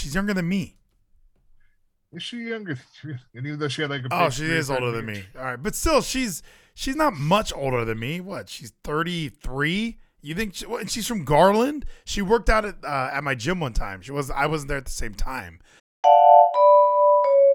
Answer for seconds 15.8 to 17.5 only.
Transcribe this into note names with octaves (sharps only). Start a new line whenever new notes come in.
D5 F5 F#5 A5
D5 B5
C#5